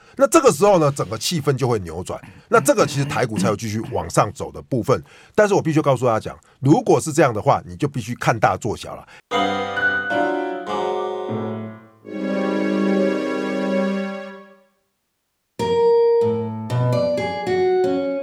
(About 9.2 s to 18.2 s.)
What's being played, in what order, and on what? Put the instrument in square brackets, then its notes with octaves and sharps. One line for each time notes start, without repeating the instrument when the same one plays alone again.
[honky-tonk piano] G2 B4 [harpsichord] C4 F5 F#5 [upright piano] D#6 C7 F#7
[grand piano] F#6
[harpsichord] F#3 [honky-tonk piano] D4 E4 [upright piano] F4
[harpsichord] G#2 F#3 [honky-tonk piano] C6 D6
[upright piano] A2
[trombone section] G#1 [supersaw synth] G3 C#5
[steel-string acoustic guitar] A#4
A2
B2
D5
G#4
F#4
C#4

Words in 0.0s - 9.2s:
那这个时候呢，整个气氛就会扭转。那这个其实台股才有继续往上走的部分。但是我必须告诉大家讲，如果是这样的话，你就必须看大做小了。